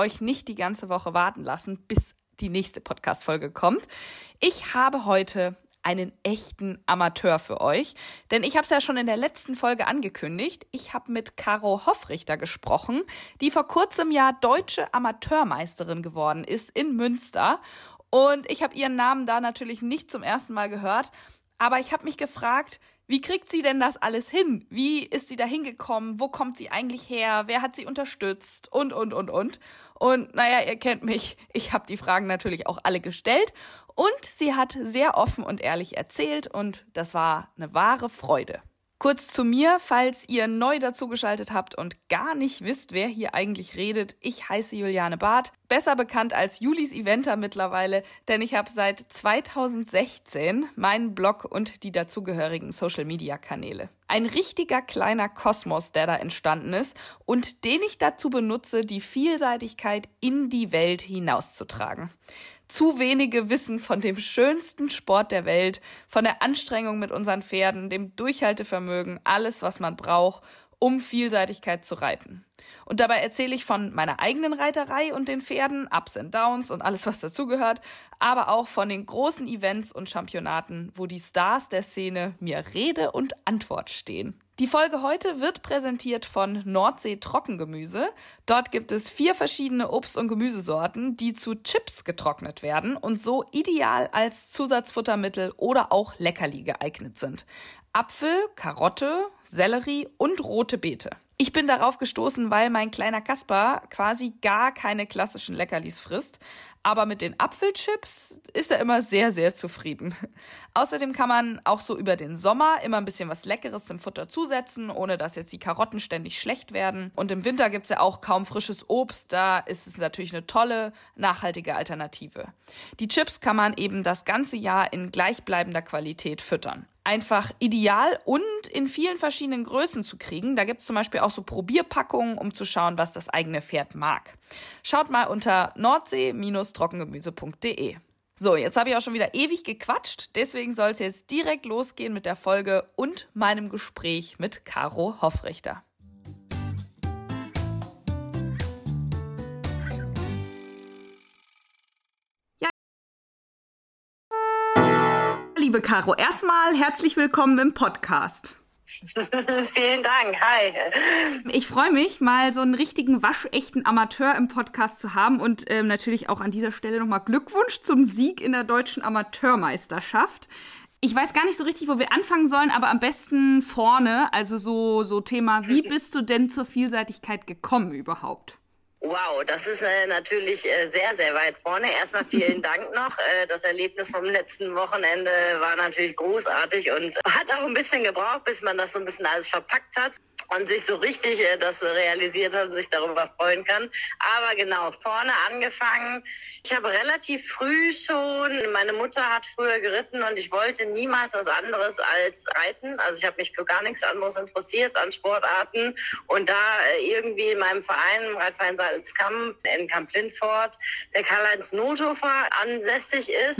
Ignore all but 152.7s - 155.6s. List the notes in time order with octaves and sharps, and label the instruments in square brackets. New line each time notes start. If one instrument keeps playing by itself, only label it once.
[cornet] A4
[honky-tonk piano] B1 E3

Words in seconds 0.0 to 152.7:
euch nicht die ganze Woche warten lassen, bis die nächste Podcast-Folge kommt. Ich habe heute einen echten Amateur für euch. Denn ich habe es ja schon in der letzten Folge angekündigt. Ich habe mit Caro Hoffrichter gesprochen, die vor kurzem ja deutsche Amateurmeisterin geworden ist in Münster. Und ich habe ihren Namen da natürlich nicht zum ersten Mal gehört. Aber ich habe mich gefragt, wie kriegt sie denn das alles hin? Wie ist sie da hingekommen? Wo kommt sie eigentlich her? Wer hat sie unterstützt? Und, und, und, und. Und naja, ihr kennt mich. Ich habe die Fragen natürlich auch alle gestellt. Und sie hat sehr offen und ehrlich erzählt. Und das war eine wahre Freude. Kurz zu mir, falls ihr neu dazugeschaltet habt und gar nicht wisst, wer hier eigentlich redet. Ich heiße Juliane Barth, besser bekannt als Julis Eventer mittlerweile, denn ich habe seit 2016 meinen Blog und die dazugehörigen Social-Media-Kanäle. Ein richtiger kleiner Kosmos, der da entstanden ist und den ich dazu benutze, die Vielseitigkeit in die Welt hinauszutragen. Zu wenige wissen von dem schönsten Sport der Welt, von der Anstrengung mit unseren Pferden, dem Durchhaltevermögen, alles, was man braucht, um Vielseitigkeit zu reiten. Und dabei erzähle ich von meiner eigenen Reiterei und den Pferden, Ups and Downs und alles, was dazugehört, aber auch von den großen Events und Championaten, wo die Stars der Szene mir Rede und Antwort stehen. Die Folge heute wird präsentiert von Nordsee Trockengemüse. Dort gibt es vier verschiedene Obst- und Gemüsesorten, die zu Chips getrocknet werden und so ideal als Zusatzfuttermittel oder auch Leckerli geeignet sind. Apfel, Karotte, Sellerie und rote Beete. Ich bin darauf gestoßen, weil mein kleiner Kasper quasi gar keine klassischen Leckerlis frisst. Aber mit den Apfelchips ist er immer sehr, sehr zufrieden. Außerdem kann man auch so über den Sommer immer ein bisschen was Leckeres zum Futter zusetzen, ohne dass jetzt die Karotten ständig schlecht werden. Und im Winter gibt's ja auch kaum frisches Obst. Da ist es natürlich eine tolle, nachhaltige Alternative. Die Chips kann man eben das ganze Jahr in gleichbleibender Qualität füttern einfach ideal und in vielen verschiedenen Größen zu kriegen. Da gibt es zum Beispiel auch so Probierpackungen, um zu schauen, was das eigene Pferd mag. Schaut mal unter nordsee-trockengemüse.de. So, jetzt habe ich auch schon wieder ewig gequatscht, deswegen soll es jetzt direkt losgehen mit der Folge und meinem Gespräch mit Caro Hoffrichter. Ja,